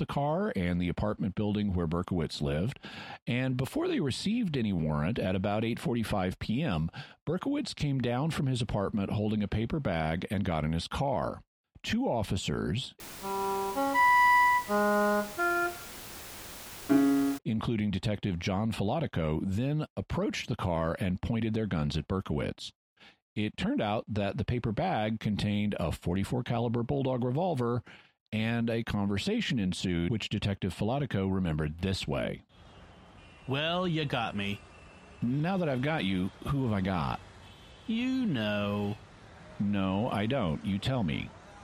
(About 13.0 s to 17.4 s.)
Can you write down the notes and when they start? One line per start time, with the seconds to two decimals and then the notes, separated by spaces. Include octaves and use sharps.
13.22 G3
13.75 C#4
13.94 B5
14.69 G#3
15.38 F4
16.89 C#3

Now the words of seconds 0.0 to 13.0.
car and the apartment building where Berkowitz lived. And before they received any warrant at about 8:45 p.m., Berkowitz came down from his apartment holding a paper bag and got in his car. Two officers,